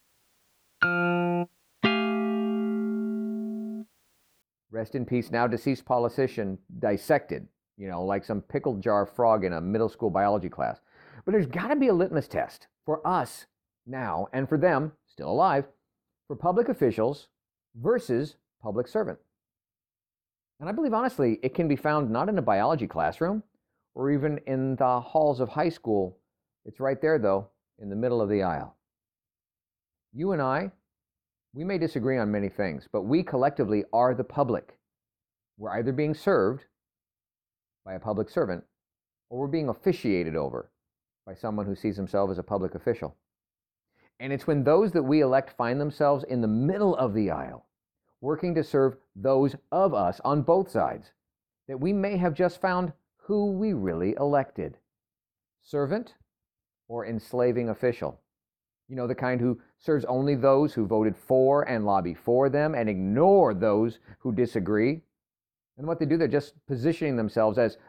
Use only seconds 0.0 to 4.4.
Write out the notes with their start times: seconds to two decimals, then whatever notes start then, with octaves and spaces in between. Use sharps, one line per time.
0.83 F3 F6
1.84 A3 G4 F5 G#5